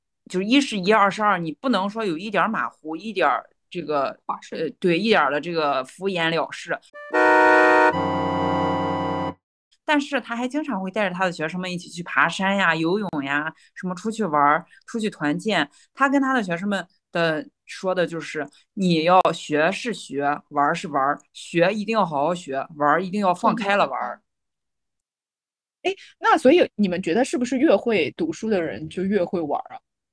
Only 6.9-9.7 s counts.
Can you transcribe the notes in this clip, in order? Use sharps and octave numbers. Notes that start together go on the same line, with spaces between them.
D5
D#4 F#4 A#4 B4 D#5 A5
F#2 D#3 F3 B5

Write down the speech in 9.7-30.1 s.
但是他还经常会带着他的学生们一起去爬山呀、游泳呀，什么出去玩、出去团建。他跟他的学生们的。说的就是你要学是学，玩是玩，学一定要好好学，玩一定要放开了玩。哎，那所以你们觉得是不是越会读书的人就越会玩啊？